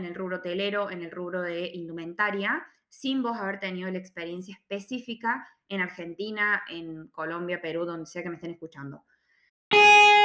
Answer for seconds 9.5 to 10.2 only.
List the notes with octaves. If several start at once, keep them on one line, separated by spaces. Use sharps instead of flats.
G#4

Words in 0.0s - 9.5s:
el rubro hotelero, en el rubro de indumentaria, sin vos haber tenido la experiencia específica en Argentina, en Colombia, Perú, donde sea que me estén escuchando.